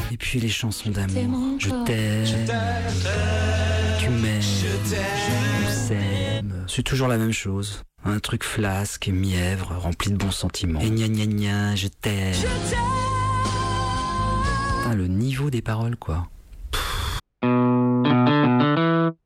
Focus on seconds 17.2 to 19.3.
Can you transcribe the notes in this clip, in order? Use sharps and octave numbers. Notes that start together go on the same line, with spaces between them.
B2
D3
B2
D3
B2
D3
E3